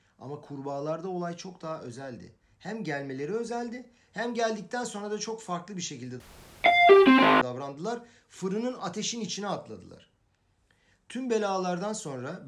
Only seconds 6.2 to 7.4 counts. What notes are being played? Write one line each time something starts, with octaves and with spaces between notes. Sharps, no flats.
F5
G4
C4
D#3 C4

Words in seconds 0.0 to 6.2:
Ama kurbağalarda olay çok daha özeldi. Hem gelmeleri özeldi hem geldikten sonra da çok farklı bir şekilde